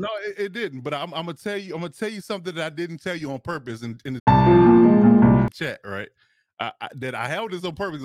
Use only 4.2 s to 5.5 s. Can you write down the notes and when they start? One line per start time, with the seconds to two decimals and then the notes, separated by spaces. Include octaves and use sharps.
4.27 C2 A5
4.46 F3
4.65 A#2
4.84 G#3
5.03 A#2
5.22 C2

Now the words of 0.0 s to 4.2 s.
No, it, it didn't. But I'm, I'm, gonna tell you. I'm gonna tell you something that I didn't tell you on purpose in, in the